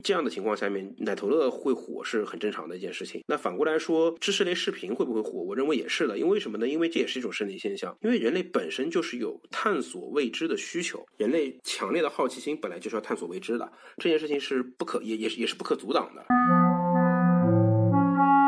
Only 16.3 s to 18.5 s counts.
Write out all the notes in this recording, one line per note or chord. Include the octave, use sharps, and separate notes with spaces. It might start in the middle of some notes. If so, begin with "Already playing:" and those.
Already playing: B3
F3
F3
B3
F3
A2
F3
C#4
C#4